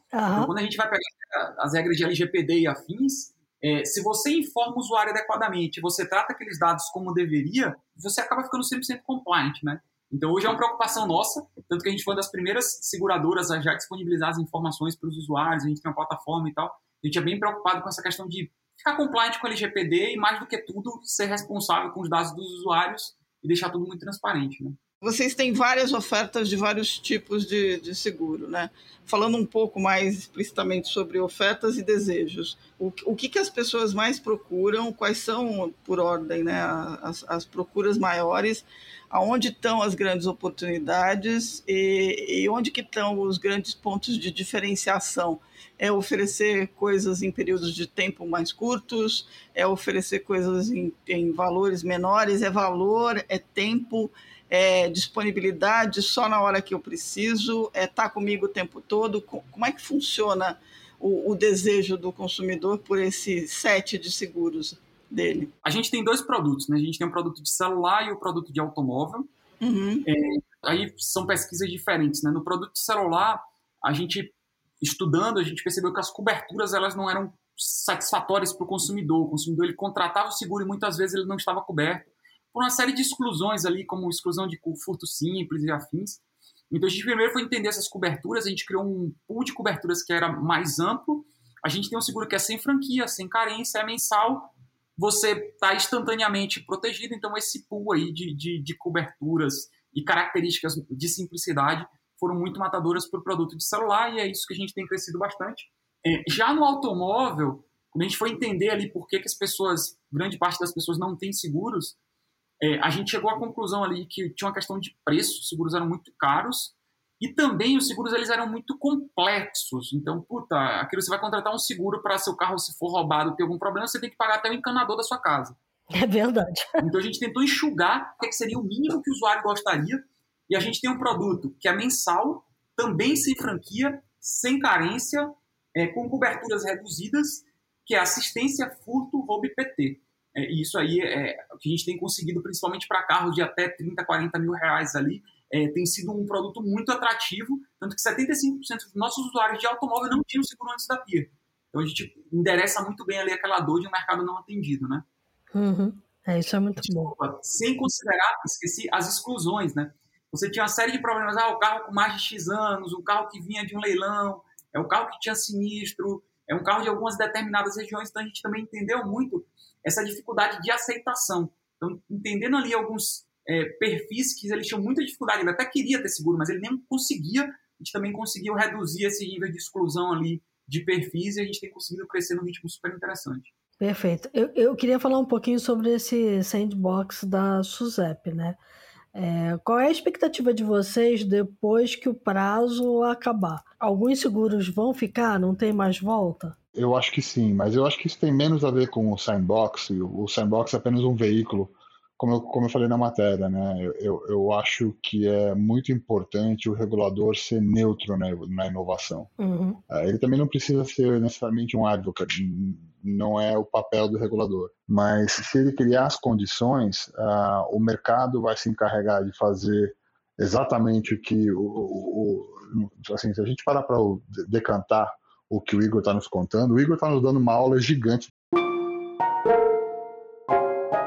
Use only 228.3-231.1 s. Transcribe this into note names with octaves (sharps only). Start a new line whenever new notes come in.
F4 D6
F#5 A#5
A4 A#4 F5
G4 C#5 F5 G#5 A5 C6
D#5 E5 G#5